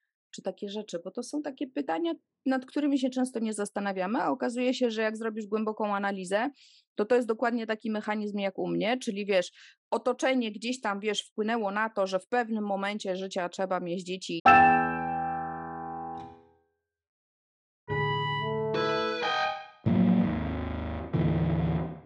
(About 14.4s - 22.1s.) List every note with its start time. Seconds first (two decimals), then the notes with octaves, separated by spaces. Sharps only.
14.45 E2 G5 E6 A6 E7
17.90 E1 A2 D3 G#4 B5
18.41 A3
18.75 E4 B4
19.23 D#5 G5 G#5
19.86 A2 F3 F#3 A#3
20.21 G#1 D#2
21.14 D#2 A2 D3 E3